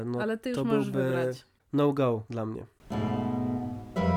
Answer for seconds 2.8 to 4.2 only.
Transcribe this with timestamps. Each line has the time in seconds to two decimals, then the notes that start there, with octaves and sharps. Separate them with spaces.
2.90 G#2 B2 A3
3.96 F2 G3 A#4 B4 E5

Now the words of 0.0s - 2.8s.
no Ale ty już to byłby wybrać. No go dla mnie.